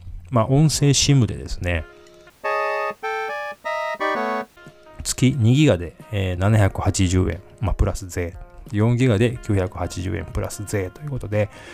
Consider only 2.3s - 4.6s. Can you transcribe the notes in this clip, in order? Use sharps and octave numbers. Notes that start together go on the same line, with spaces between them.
G#4 C#5 D#5 A5
A4 G5
D5 G#5
D#5 E5 A#5
D#4 G4 D5 B5 C#6
A3 B3 B4 C#5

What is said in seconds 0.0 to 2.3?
まあ、音声 SIM でですね、